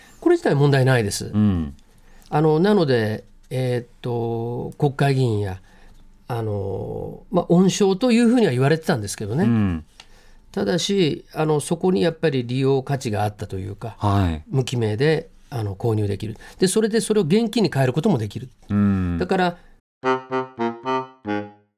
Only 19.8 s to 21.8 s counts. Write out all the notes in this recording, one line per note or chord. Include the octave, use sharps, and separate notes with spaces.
C3
C3
A#2
C3
G#2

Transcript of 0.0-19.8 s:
これ自体問題ないです。うん。あのなので、えーっと国会議員やあの、まあ、温床というふうには言われてたんですけどね、うん。ただしあのそこにやっぱり利用価値があったというかはい。無記名であの購入できるでそれでそれを現金に変えることもできるうん。だから